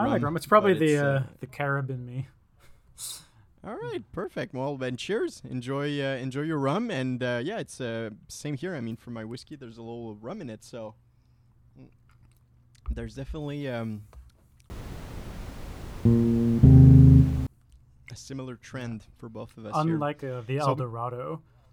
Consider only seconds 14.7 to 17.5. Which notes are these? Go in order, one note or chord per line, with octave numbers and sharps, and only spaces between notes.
A#2
D#2 C3 G#3